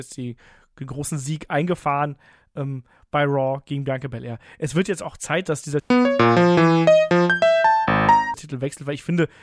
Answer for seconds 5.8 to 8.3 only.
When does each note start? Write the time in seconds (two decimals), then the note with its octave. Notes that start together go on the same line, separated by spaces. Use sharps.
5.90 B3
6.05 C#5
6.19 A#2
6.36 F3
6.57 E3
6.87 D#5
7.11 F3
7.30 G6
7.42 E5
7.64 A5
7.87 G#1
8.09 A#5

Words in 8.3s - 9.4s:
Titel wechselt, weil ich finde,